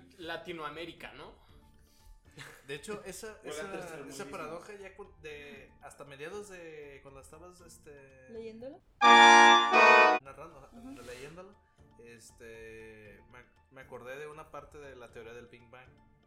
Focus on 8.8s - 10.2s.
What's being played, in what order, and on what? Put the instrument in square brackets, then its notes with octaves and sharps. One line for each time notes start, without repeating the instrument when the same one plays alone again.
[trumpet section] A#3 D4 F4 G#5 A#5 D6
A3 A#3 D#4 F#4 B4 D#6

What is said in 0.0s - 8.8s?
Latinoamérica, ¿no? De hecho, esa, esa, esa paradoja ya de hasta mediados de cuando estabas este ¿Leyéndolo?